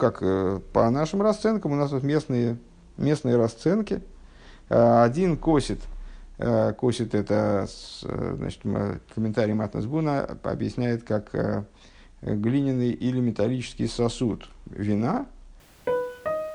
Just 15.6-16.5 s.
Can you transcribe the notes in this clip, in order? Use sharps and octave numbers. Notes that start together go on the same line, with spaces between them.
B4
D#5